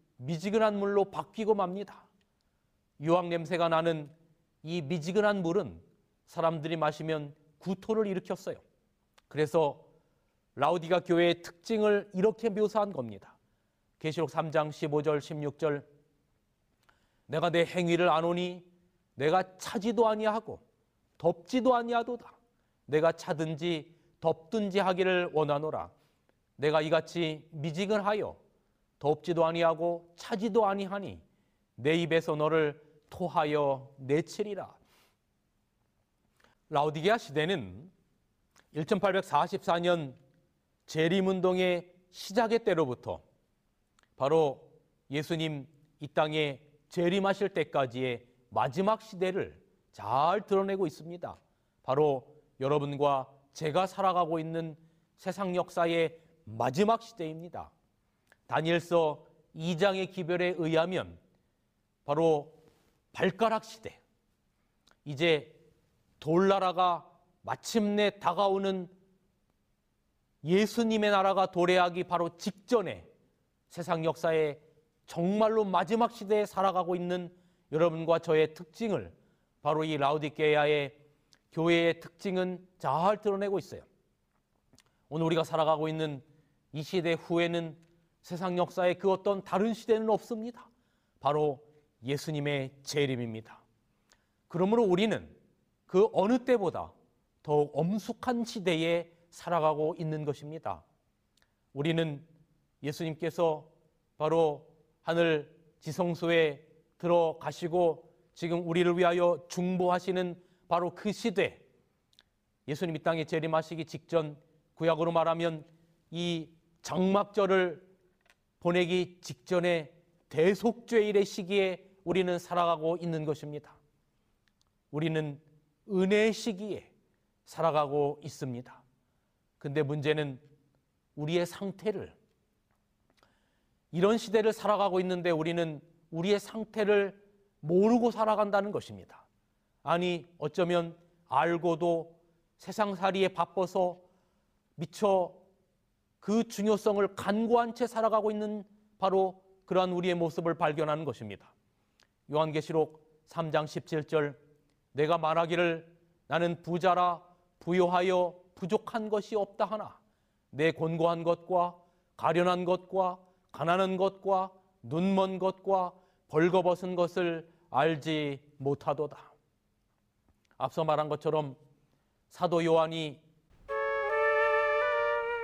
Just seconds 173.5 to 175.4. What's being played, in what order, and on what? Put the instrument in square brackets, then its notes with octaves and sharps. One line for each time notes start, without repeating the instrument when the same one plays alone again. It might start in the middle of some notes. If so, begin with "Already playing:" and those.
[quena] A4 [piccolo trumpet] C#5
[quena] G#4
[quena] A4 [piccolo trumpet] D5
[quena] B4
A#4